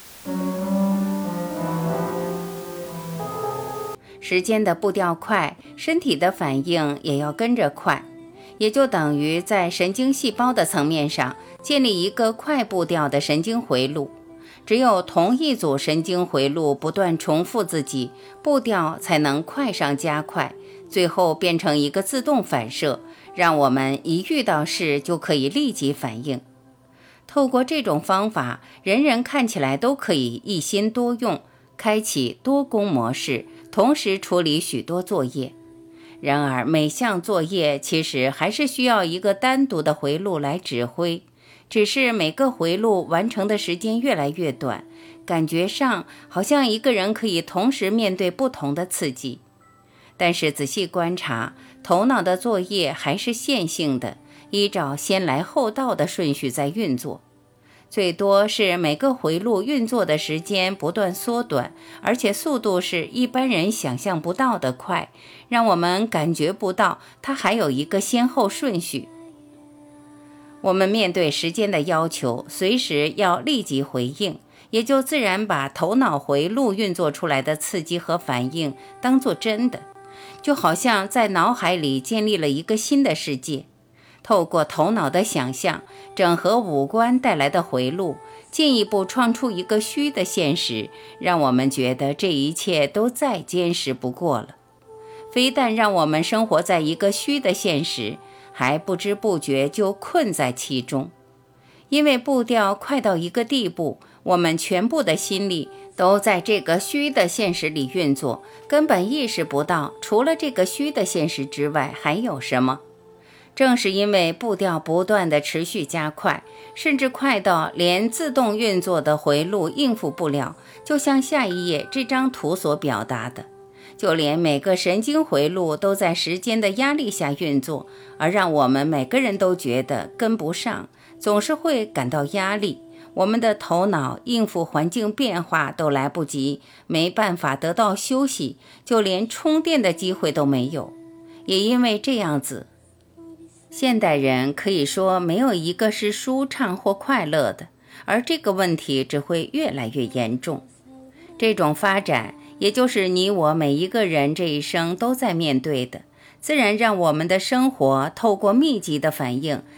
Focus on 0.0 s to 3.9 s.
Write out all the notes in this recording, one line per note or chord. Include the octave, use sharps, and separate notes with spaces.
F#3 C#4
C#4
G3
D4
F3
D#4
E3 D4
F#4
F#4
F3 G4
F3
E3
C3 G#4
A4
G#4
A4
G#4